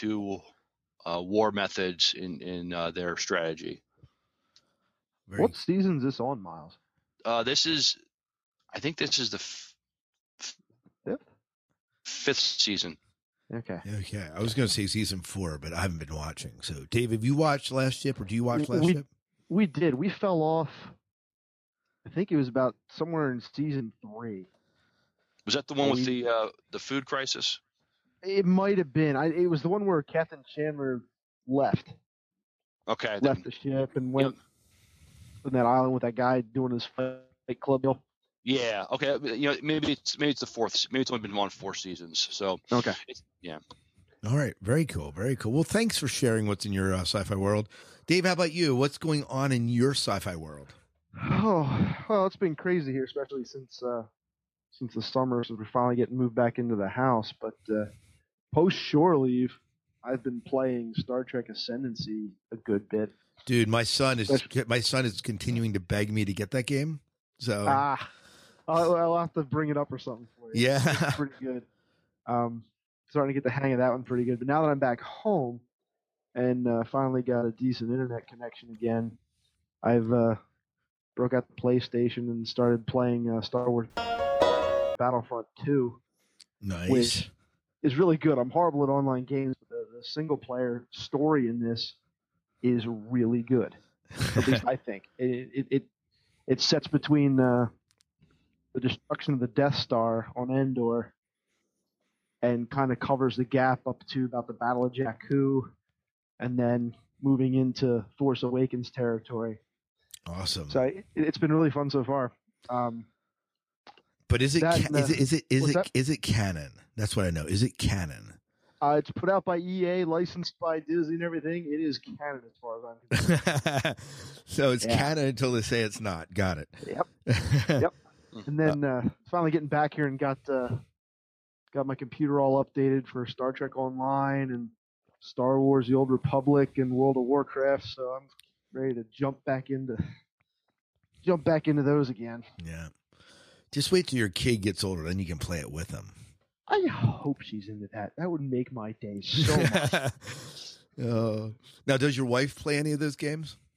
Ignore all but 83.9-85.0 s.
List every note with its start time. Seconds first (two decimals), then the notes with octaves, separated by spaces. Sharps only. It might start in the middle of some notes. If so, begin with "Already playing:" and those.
83.97 A#3 F5
84.19 C#5
84.40 C#4 F#4 B4 D#5
84.62 C#5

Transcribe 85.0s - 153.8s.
Battlefront 2. nice. which is really good. I'm horrible at online games, but the, the single player story in this is really good. At least I think it it it, it sets between uh, the destruction of the Death Star on Endor and kind of covers the gap up to about the Battle of Jakku, and then moving into Force Awakens territory. Awesome. So it, it's been really fun so far. Um, but is it ca- and, is uh, it is it is it that? is it canon? That's what I know. Is it canon? Uh, it's put out by EA, licensed by Disney and everything. It is canon as far as I'm concerned. so it's Yeah. canon until they say it's not. Got it. Yep. yep. And then uh, finally getting back here and got uh, got my computer all updated for Star Trek Online and Star Wars: The Old Republic and World of Warcraft. So I'm ready to jump back into jump back into those again. Yeah. Just wait till your kid gets older, then you can play it with them. I hope she's into that. That would make my day so much. Oh. now, does your wife play any of those games?